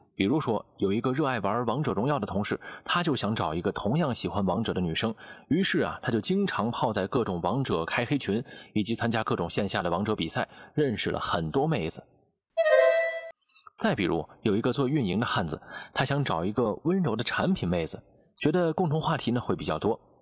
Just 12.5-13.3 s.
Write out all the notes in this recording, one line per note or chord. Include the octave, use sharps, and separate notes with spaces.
E5
D#5
C5
E5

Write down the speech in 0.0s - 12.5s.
比如说，有一个热爱玩王者荣耀的同事，他就想找一个同样喜欢王者的女生，于是啊，他就经常泡在各种王者开黑群，以及参加各种线下的王者比赛，认识了很多妹子。